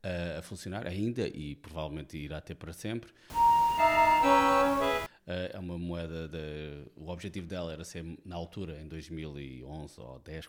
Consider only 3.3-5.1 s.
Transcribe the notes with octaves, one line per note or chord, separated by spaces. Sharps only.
A#5
D#4 E5 F5 A5
C#4 B4 G5 E6
G#4 B4 E5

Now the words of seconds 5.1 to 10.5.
é uma moeda, de, o objetivo dela era ser, na altura, em 2011 ou 10,